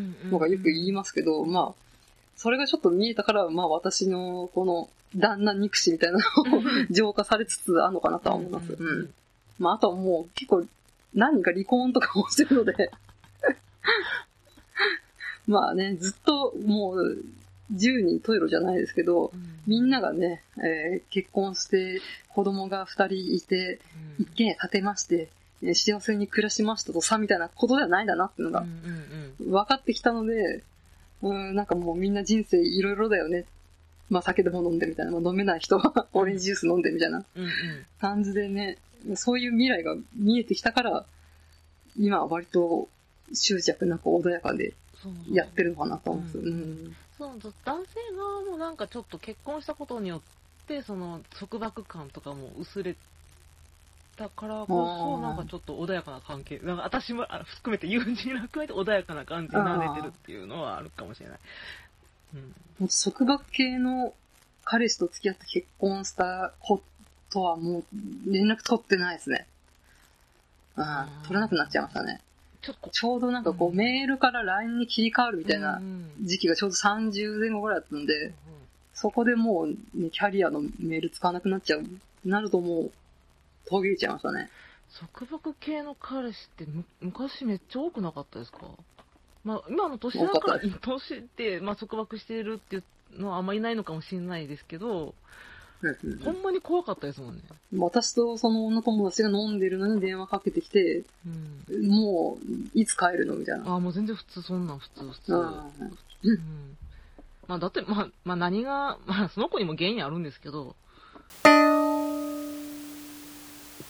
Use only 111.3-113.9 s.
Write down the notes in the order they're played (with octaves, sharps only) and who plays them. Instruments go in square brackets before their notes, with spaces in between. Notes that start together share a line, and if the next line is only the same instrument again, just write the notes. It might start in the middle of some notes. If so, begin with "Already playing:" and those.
[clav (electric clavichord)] D4 [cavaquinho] D#5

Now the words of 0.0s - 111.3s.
のがよく言いますけど、まあ、それがちょっと見えたから、まあ私のこの旦那憎しみたいなのを浄化されつつあるのかなとは思います。うん。まああとはもう結構何人か離婚とかもしてるので、まあね、ずっともう十人十色じゃないですけど、みんながね、えー結婚して子供が二人いて、うん。一軒家建てまして、えー幸せに暮らしましたとさ、みたいなことではないんだなっていうのがうんうんうん。分かってきたので、うん、なんかもうみんな人生いろいろだよね。まあ酒でも飲んでみたいな。まあ飲めない人はオレンジジュース飲んでみたいな感じでね、そういう未来が見えてきたから、今は割と執着なく穏やかでやってるのかなと思うんですよ。ううんん。そう男性側もなんかちょっと結婚したことによってその束縛感とかも薄れたからこそなんかちょっと穏やかな関係なんか私もあ含めて友人も含めて穏やかな感じになれてるっていうのはあるかもしれない。うんもう束縛系の彼氏と付き合って結婚した子とはもう連絡取ってないですね。うん取れなくなっちゃいましたね。ちょっとちょうどなんかこう、うんメールから LINE に切り替わるみたいなうん時期がちょうど30前後ぐらいだったんで、うん そこでもう、ね、キャリアのメール使わなくなっちゃう。なるともう、途切れちゃいましたね。束縛系の彼氏ってむ昔めっちゃ多くなかったですか？まあ、今の年だから、年って、まあ、束縛してるっていうのはあんまりいないのかもしれないですけど、うんうんほんまに怖かったですもんね。うん私とその女友達が飲んでるのに電話かけてきて、うん。もう、いつ帰るのみたいな。ああ、もう全然普通、そんなん普通、普通。うんうん。まあ、だって、まあ、まあ何が、まあ、その子にも原因あるんですけど、